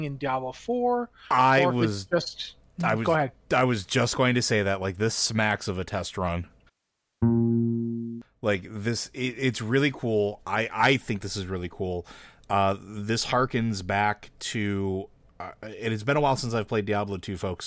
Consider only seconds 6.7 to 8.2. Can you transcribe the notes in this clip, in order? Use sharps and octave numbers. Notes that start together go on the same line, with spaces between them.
A#2